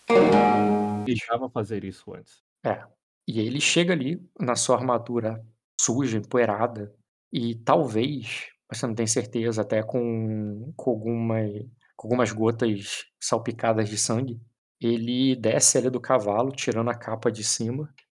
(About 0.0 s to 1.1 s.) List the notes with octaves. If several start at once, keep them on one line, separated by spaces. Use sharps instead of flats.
A#3
F#3
D#3
F#2
G#2